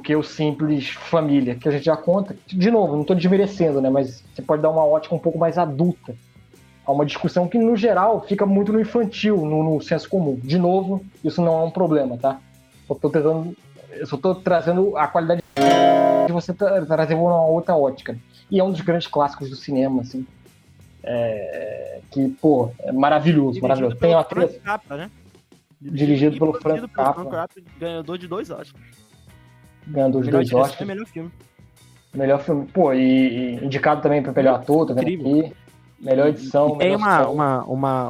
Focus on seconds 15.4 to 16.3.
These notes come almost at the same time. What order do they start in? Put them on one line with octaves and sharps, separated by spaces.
C#3 D#4 F3 E4